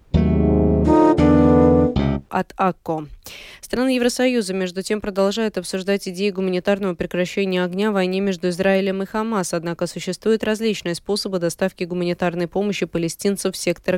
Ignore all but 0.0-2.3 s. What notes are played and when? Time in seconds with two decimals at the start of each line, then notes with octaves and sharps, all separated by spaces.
0.14 D#2 G#2 C3 F#3 A3
0.85 A2 D3 F3 D#4
1.18 E2 D3 D#3 A3 B3 D4
1.96 C#2 C3